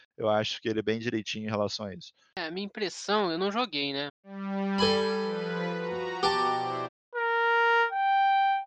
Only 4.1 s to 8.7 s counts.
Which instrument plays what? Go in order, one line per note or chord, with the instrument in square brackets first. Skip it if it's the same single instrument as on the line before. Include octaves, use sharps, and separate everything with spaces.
[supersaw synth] G3
[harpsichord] A4 G#5 B5
[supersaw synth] F3 B4
F#4 A#5
[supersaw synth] B2 [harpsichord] G4 A5
[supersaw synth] E4 C5 D5
[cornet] A#4
G5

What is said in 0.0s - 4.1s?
Eu acho que ele é bem direitinho em relação a isso. É, a minha impressão, eu não joguei, né?